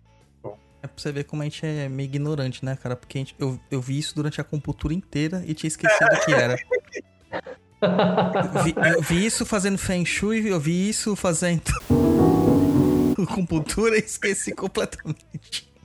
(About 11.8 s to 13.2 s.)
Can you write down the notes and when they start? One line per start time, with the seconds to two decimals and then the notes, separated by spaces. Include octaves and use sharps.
11.90 F#1 E2 D3
12.03 E4
12.17 A1 G2 E3 F#4
12.32 F#4
12.47 G1 F#2 D3
12.75 E2 D3 F#3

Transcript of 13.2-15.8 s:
compultura e esqueci completamente.